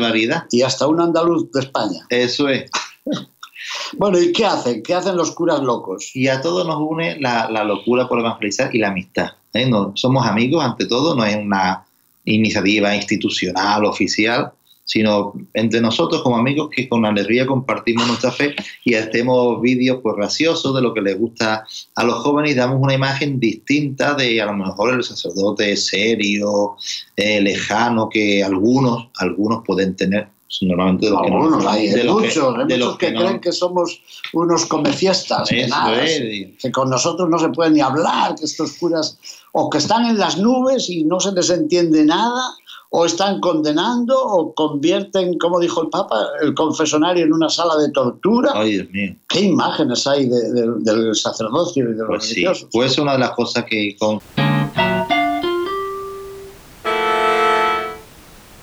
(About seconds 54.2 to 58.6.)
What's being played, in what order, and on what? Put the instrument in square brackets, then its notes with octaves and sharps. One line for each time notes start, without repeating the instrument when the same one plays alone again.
[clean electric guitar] D3 G#3 A#3 C#4
D#2 A#2 F#3 E5 A#5
D4 F5 F#5
F4
G4
[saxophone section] F3 A3 A#3 E4 F#4 A4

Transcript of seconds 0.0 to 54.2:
variedad. Y hasta un andaluz de España. Eso es. Bueno, ¿y qué hacen? ¿Qué hacen los curas locos? Y a todos nos une la, locura por evangelizar y la amistad. ¿eh? No, somos amigos ante todo, no es una iniciativa institucional, oficial, sino entre nosotros como amigos que con alegría compartimos nuestra fe y hacemos vídeos pues graciosos de lo que les gusta a los jóvenes y damos una imagen distinta de a lo mejor el sacerdote serio, eh, lejano que algunos, algunos pueden tener normalmente de los Algunos, hay, de muchos, que, muchos que, creen que somos unos comefiestas, que, que con nosotros no se puede ni hablar, que estos curas o que están en las nubes y no se les entiende nada, o están condenando, o convierten, como dijo el Papa, el confesonario en una sala de tortura. Ay, Dios mío. ¿Qué imágenes hay del sacerdocio y de los pues religiosos? Pues es una de las cosas que con,